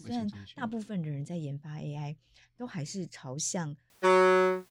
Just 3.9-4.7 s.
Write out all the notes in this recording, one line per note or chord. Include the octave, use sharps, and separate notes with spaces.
F#3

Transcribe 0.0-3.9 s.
虽然大部分的人在研发 AI 都还是朝向。